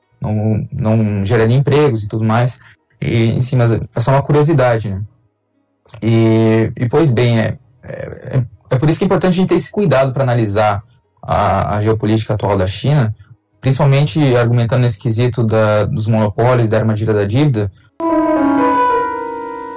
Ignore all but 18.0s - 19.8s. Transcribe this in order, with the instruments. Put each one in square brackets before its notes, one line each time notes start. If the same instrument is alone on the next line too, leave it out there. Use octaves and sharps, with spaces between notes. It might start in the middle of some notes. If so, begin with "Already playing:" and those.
Already playing: [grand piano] E4
D#4
D#4
C#4
B4
B4
A#4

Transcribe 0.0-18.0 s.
não, não geraria empregos e tudo mais. E, em si, mas é só uma curiosidade. Né? E, e pois bem, é, é, é é por isso que é importante a gente ter esse cuidado para analisar a, a, geopolítica atual da China, principalmente argumentando nesse quesito da, dos monopólios, da armadilha da dívida,